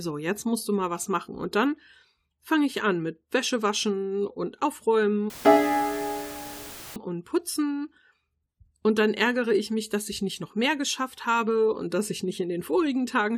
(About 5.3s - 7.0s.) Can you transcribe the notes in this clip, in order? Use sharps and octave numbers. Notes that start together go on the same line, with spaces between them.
D4 G#4 E5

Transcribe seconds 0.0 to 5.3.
so, jetzt musst du mal was machen. Und dann fange ich an mit Wäsche waschen und aufräumen